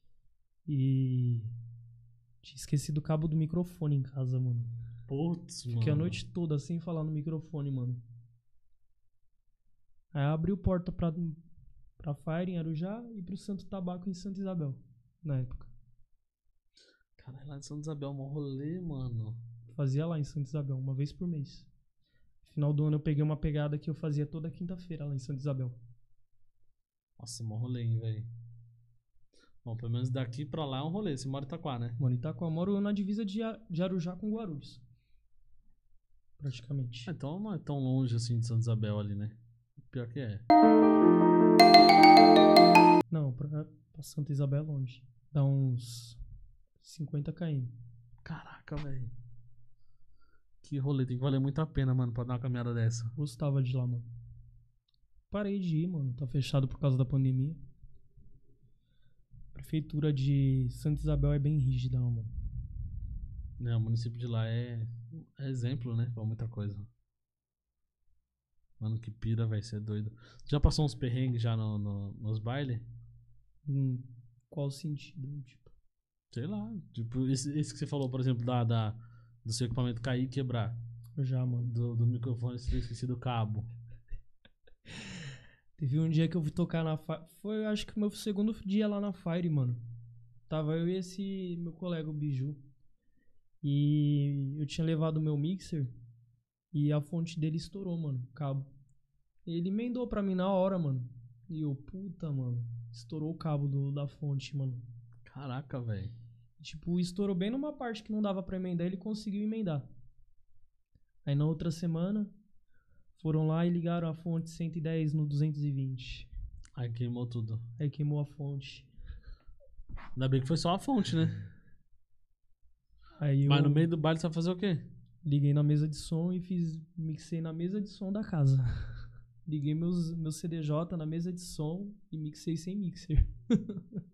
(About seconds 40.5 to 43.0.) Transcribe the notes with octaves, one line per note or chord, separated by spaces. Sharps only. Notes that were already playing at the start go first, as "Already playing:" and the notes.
Already playing: D#4 F5
A3
G4
F3
D#4
A3
G4 F5
F3 F5
G5
D#4
G5
A3 F5
G4 D#5
F3 F5
D#4 A5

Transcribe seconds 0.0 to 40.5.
e tinha esquecido o cabo do microfone em casa, mano. Putz, mano. Fiquei a noite toda sem falar no microfone, mano. Aí abriu porta pra, pra Fire em Arujá e pro Santo Tabaco em Santa Isabel, na época. Caralho, lá de São Isabel, mó rolê, mano. Fazia lá em Santa Isabel, uma vez por mês. Final do ano eu peguei uma pegada que eu fazia toda quinta-feira lá em Santa Isabel. Nossa, mó rolê, hein, velho. Bom, pelo menos daqui pra lá é um rolê. Você mora em Itaquá, né? Moro em Itaquá, moro na divisa de, de Arujá com Guarulhos. Praticamente. Ah, então não é tão longe assim de Santa Isabel ali, né? Pior que é.